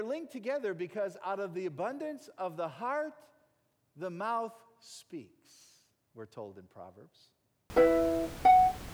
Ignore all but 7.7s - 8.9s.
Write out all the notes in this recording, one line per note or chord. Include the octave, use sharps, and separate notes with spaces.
E4 B4 E5
F#5